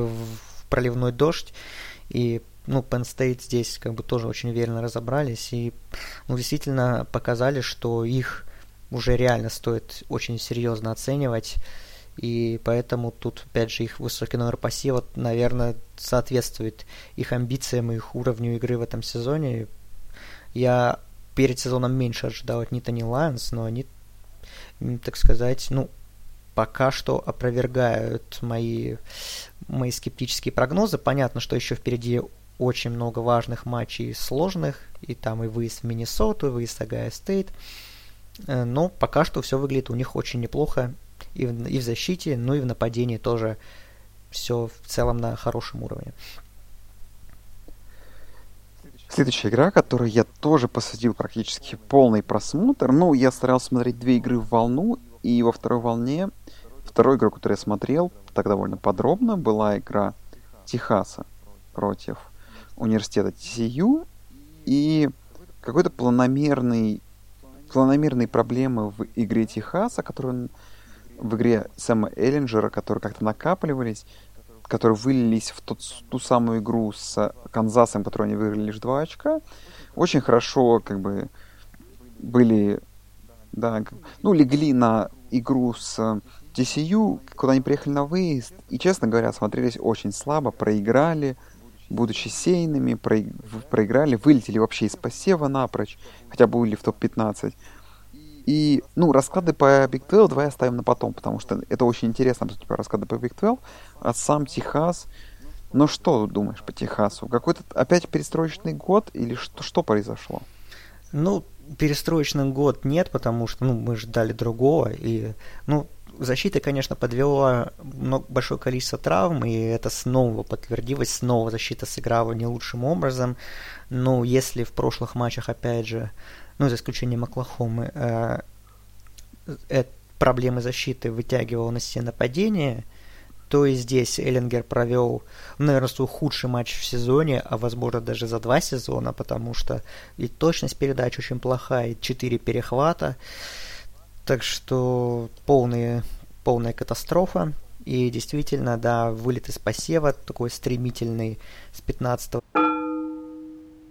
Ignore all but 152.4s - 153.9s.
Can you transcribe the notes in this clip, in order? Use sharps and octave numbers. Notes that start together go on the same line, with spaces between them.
D#4 B4 A5 D#6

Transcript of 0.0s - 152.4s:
в проливной дождь, и ну, Penn State здесь как бы тоже очень уверенно разобрались и ну, действительно показали, что их уже реально стоит очень серьезно оценивать. И поэтому тут, опять же, их высокий номер пассива, наверное, соответствует их амбициям и их уровню игры в этом сезоне. Я перед сезоном меньше ожидал от Нитани Лайонс, но они, так сказать, ну, пока что опровергают мои, мои скептические прогнозы. Понятно, что еще впереди очень много важных матчей сложных, и там и выезд в Миннесоту, и выезд в Огайо Стейт. Э, но пока что все выглядит у них очень неплохо и в, и в защите, ну и в нападении тоже все в целом на хорошем уровне. Следующая игра, которую я тоже посвятил практически полный просмотр. Ну, я старался смотреть две игры в волну, и во второй волне, второй игру, которую я смотрел, так довольно подробно, была игра Техаса против университета TCU, и какой-то планомерный, планомерные проблемы в игре Техаса, которые в игре Сэма Эллинджера, которые как-то накапливались, которые вылились в тот, ту самую игру с Канзасом, которую они выиграли лишь два очка, очень хорошо как бы были, да, ну, легли на игру с TCU, куда они приехали на выезд, и, честно говоря, смотрелись очень слабо, проиграли, будучи сейными, проиграли, вылетели вообще из посева напрочь, хотя были в топ-15. И, ну, расклады по Big 12 давай оставим на потом, потому что это очень интересно, по расклады по Big 12. А сам Техас, ну что думаешь по Техасу? Какой-то опять перестроечный год или что, что произошло? Ну, перестроечный год нет, потому что, ну, мы ждали другого, и, ну, защита, конечно, подвела большое количество травм, и это снова подтвердилось, снова защита сыграла не лучшим образом. Но если в прошлых матчах, опять же, ну, за исключением Оклахомы, э, э, проблемы защиты вытягивал на все нападения, то и здесь Эллингер провел, наверное, свой худший матч в сезоне, а возможно даже за два сезона, потому что и точность передач очень плохая, и четыре перехвата. Так что полные, полная катастрофа. И действительно, да, вылет из посева такой стремительный с 15